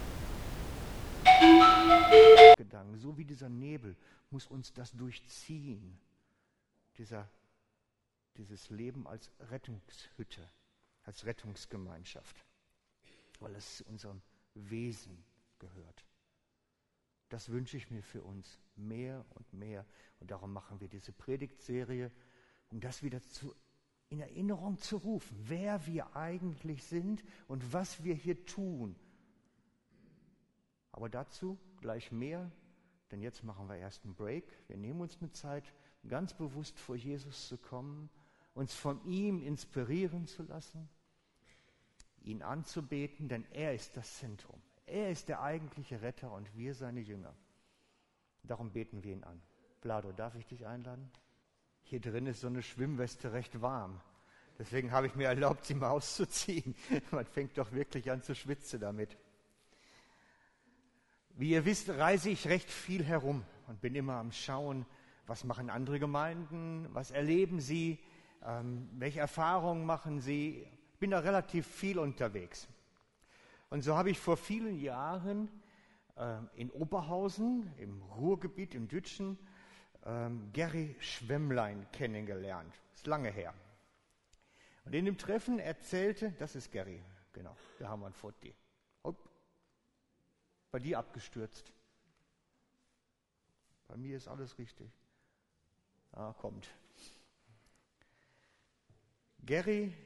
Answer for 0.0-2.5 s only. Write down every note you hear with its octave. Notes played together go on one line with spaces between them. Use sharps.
F#5
E4
E6
F5
A4
F5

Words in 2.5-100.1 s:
gegangen. So wie dieser Nebel muss uns das durchziehen. Dieser, dieses Leben als Rettungshütte als Rettungsgemeinschaft, weil es zu unserem Wesen gehört. Das wünsche ich mir für uns mehr und mehr. Und darum machen wir diese Predigtserie, um das wieder zu, in Erinnerung zu rufen, wer wir eigentlich sind und was wir hier tun. Aber dazu gleich mehr, denn jetzt machen wir erst einen Break. Wir nehmen uns eine Zeit, ganz bewusst vor Jesus zu kommen, uns von ihm inspirieren zu lassen ihn anzubeten, denn er ist das Zentrum. Er ist der eigentliche Retter und wir seine Jünger. Darum beten wir ihn an. Blado, darf ich dich einladen? Hier drin ist so eine Schwimmweste recht warm. Deswegen habe ich mir erlaubt, sie mal auszuziehen. Man fängt doch wirklich an zu schwitzen damit. Wie ihr wisst, reise ich recht viel herum und bin immer am Schauen, was machen andere Gemeinden, was erleben sie, ähm, welche Erfahrungen machen sie bin da relativ viel unterwegs. Und so habe ich vor vielen Jahren äh, in Oberhausen, im Ruhrgebiet, im Dütschen, äh, Gary Schwemmlein kennengelernt. Ist lange her. Und in dem Treffen erzählte, das ist Gary, genau, da haben wir ein Foto. Hopp, bei dir abgestürzt. Bei mir ist alles richtig. Ah, kommt. Gary